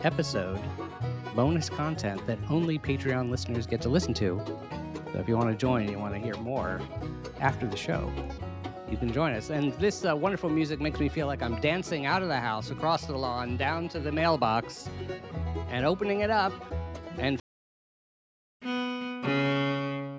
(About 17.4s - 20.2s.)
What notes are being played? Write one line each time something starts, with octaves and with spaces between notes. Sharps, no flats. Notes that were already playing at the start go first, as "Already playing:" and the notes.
B3
C#3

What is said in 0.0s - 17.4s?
episode, bonus content that only Patreon listeners get to listen to. So if you want to join and you want to hear more after the show, you can join us. And this uh, wonderful music makes me feel like I'm dancing out of the house, across the lawn, down to the mailbox, and opening it up and